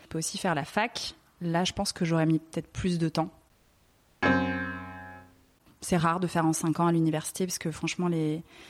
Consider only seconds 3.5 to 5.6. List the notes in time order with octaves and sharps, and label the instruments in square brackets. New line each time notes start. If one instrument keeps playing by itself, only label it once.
[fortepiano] F#2 C4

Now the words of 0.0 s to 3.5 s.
On peut aussi faire la fac. Là, je pense que j'aurais mis peut-être plus de temps.